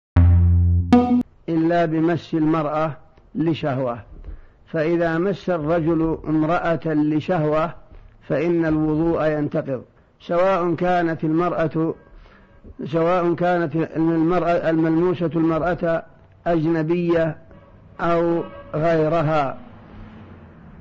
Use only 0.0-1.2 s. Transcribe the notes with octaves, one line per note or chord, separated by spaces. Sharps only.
F2
B3